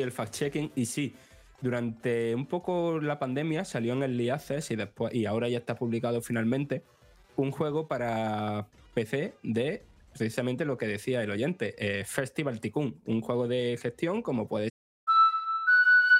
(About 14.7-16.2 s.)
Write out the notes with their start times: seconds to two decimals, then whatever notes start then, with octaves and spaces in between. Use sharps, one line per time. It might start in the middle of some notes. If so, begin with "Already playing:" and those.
15.08 E6
15.67 F#6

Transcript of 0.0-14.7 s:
el fact-checking y sí, durante un poco la pandemia salió en el Early Access y, después, y ahora ya está publicado finalmente un juego para PC de precisamente lo que decía el oyente, eh, Festival Tycoon, un juego de gestión como puede